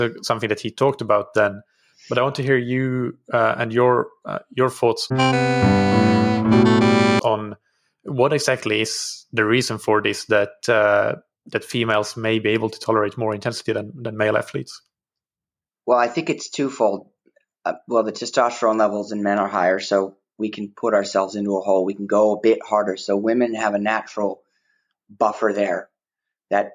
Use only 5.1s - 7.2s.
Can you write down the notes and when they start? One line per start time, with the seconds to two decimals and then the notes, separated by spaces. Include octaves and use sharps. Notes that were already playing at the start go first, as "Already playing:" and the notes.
Already playing: C3
5.19 C4
5.33 B3
5.62 G2
5.91 A2
6.45 A2
6.51 B2 G3
6.65 A3
6.80 G3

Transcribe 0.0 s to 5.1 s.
a, something that he talked about then. But I want to hear you uh, and your uh, your thoughts